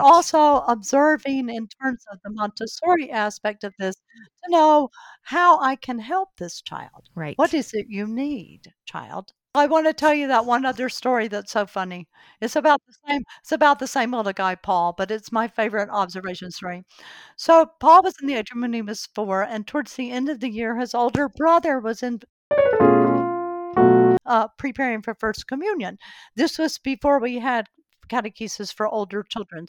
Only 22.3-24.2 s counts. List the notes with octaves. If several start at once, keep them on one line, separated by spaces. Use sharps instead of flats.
D5
C#5
B4
A4
B2 A3 C#4 F4 G#4
F4
B2 F#3 A3 F4 F#4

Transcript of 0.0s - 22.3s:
also observing in terms of the Montessori aspect of this to know how I can help this child. Right. What is it you need, child? I want to tell you that one other story that's so funny. It's about the same it's about the same little guy, Paul, but it's my favorite observation story. So Paul was in the atrium when he was four, and towards the end of the year, his older brother was in